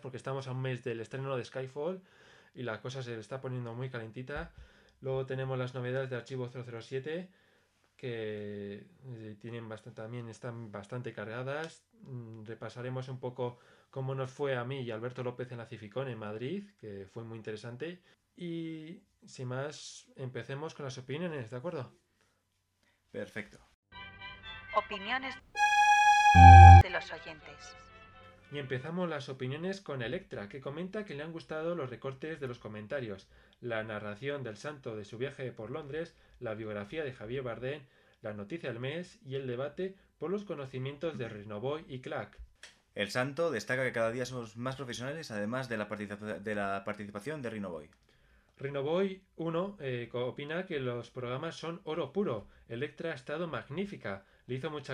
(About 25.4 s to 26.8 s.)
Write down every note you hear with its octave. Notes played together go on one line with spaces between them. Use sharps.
G#5
F2 G5